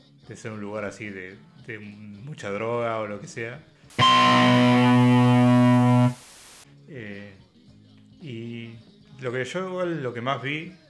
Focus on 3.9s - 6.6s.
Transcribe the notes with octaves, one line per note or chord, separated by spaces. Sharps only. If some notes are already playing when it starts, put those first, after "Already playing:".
B2 C6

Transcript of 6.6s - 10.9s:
Eh, y lo que yo igual lo que más vi